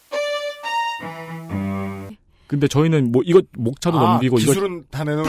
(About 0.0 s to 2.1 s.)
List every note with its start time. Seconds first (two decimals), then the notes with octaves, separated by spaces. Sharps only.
0.12 D5
0.64 A#5
1.01 E3
1.48 G2